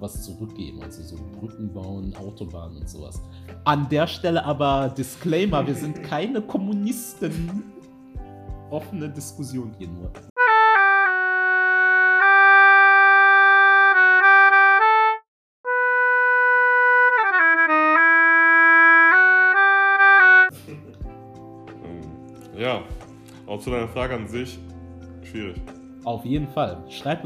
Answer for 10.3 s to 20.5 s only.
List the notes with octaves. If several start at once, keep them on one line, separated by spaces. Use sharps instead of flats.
B4
A4
G4
F#4
G4
F#4
G4
G4
A4
B4
B4
A4
G4
F#4
E4
E4
D#4
E4
F#4
G4
G4
F#4